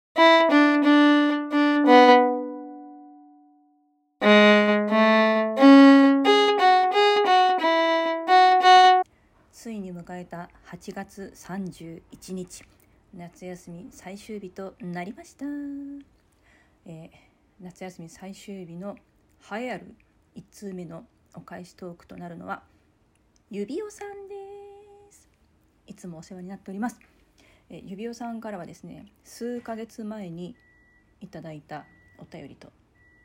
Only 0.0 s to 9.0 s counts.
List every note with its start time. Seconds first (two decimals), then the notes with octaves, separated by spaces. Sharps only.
0.17 E4
0.51 D4
0.84 D4
1.52 D4
1.86 B3
4.23 G#3
4.90 A3
5.58 C#4
6.25 G#4
6.60 F#4
6.93 G#4
7.26 F#4
7.60 E4
8.28 F#4
8.62 F#4